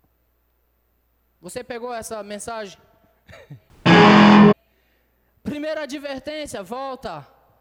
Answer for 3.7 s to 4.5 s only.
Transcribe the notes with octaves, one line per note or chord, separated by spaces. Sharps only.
E3 G#3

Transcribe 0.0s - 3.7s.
Você pegou essa mensagem?